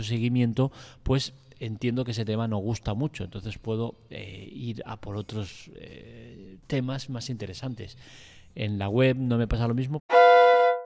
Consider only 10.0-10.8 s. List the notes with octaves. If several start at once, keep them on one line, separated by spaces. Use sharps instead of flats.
B4 F5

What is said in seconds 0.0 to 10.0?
seguimiento, pues entiendo que ese tema no gusta mucho, entonces puedo ir a por otros temas más interesantes. En la web no me pasa lo mismo